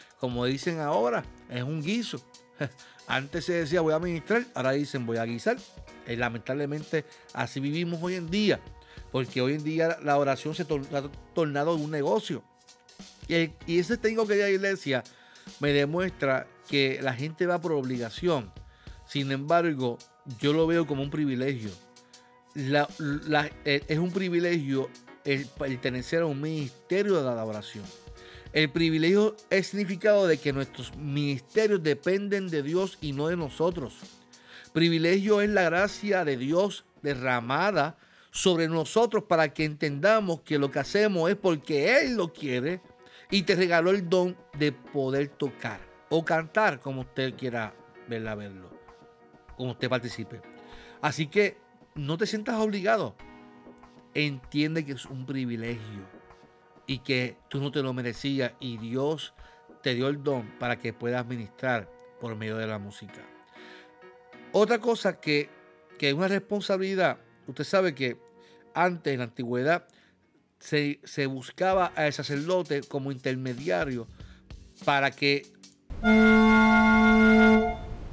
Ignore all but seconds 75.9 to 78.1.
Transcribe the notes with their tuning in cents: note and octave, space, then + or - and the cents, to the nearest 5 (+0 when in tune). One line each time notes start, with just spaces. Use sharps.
A3 +0 F5 +25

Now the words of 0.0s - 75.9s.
como dicen ahora, es un guiso. Antes se decía voy a administrar, ahora dicen voy a guisar. Y lamentablemente así vivimos hoy en día, porque hoy en día la oración se ha tornado un negocio. Y, ese tengo que a la iglesia me demuestra que la gente va por obligación. Sin embargo, yo lo veo como un privilegio. Eh, es un privilegio el pertenecer a un ministerio de adoración. El privilegio es significado de que nuestros ministerios dependen de Dios y no de nosotros. Privilegio es la gracia de Dios derramada sobre nosotros para que entendamos que lo que hacemos es porque Él lo quiere y te regaló el don de poder tocar o cantar como usted quiera verlo, como usted participe. Así que no te sientas obligado. Entiende que es un privilegio y que tú no te lo merecías y Dios te dio el don para que puedas ministrar por medio de la música. Otra cosa que, que es una responsabilidad, usted sabe que antes en la antigüedad se, buscaba al sacerdote como intermediario para que